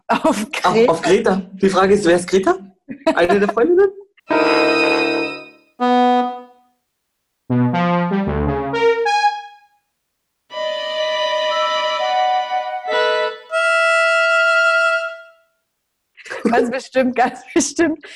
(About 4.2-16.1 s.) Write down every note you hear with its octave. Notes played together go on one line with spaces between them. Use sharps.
D2 D#4 E4 A#4 D#5 D#6 E6
B3
B2
F3
G3
D2
C#3
A#4
G#5
D5 D#5 B5
E6
F#5
A4 B4 D#5 B6
E5 F6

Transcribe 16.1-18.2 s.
Ganz bestimmt, ganz bestimmt.